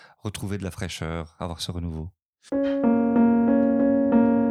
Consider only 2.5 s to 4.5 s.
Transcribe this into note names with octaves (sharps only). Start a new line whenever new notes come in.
C#4
A#3
A#3
C#4
C#4
A#3